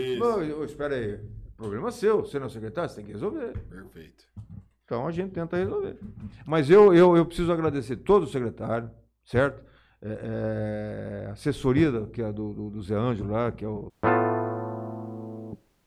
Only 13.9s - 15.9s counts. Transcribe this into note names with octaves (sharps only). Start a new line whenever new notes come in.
A2 A3 B3 F4 A5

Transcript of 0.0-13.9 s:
Pô, espera aí. Problema seu, você não é secretário, você tem que resolver. Perfeito. Então a gente tenta resolver. Mas eu, eu, eu preciso agradecer todo o secretário, certo? É, é, assessoria do, que é do, do, do, Zé Ângelo lá, que é o